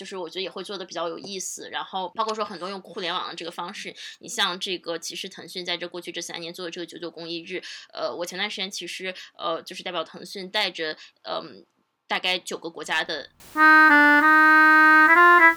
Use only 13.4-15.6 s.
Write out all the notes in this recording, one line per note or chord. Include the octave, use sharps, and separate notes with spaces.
D#4
D4
D#4
E4
F4
E4